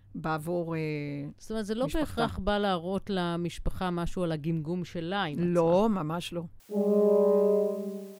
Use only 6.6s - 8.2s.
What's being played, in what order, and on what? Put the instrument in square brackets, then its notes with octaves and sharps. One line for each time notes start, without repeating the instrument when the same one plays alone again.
[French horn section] G3 G#3